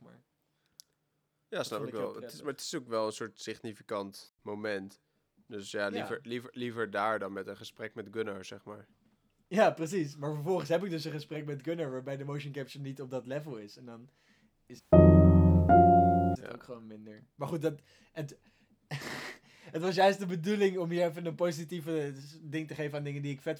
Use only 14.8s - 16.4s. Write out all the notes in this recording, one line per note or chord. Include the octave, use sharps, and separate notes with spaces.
F2 D#3 F#3 D#5
F#2 F3 F5